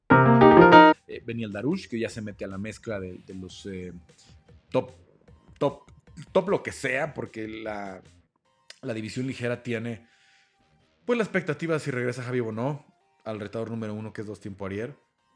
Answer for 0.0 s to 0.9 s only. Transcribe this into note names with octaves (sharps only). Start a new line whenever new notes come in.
C3 A#4
A#3
D#4 G4
G4
F3 A#4
D#4 A#4